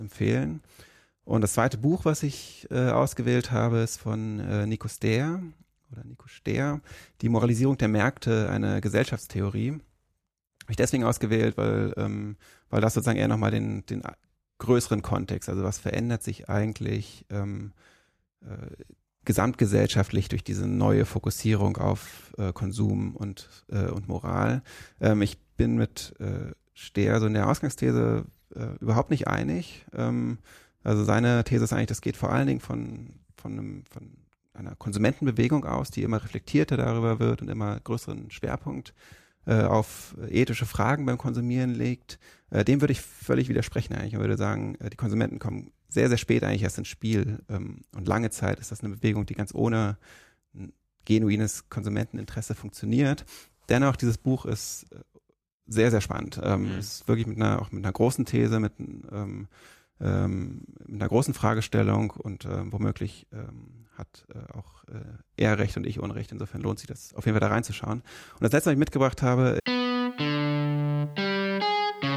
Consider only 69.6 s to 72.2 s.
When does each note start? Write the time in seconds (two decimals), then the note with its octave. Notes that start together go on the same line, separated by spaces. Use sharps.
69.67 B3
70.20 D3
71.18 G3
71.61 G#4
72.03 C#3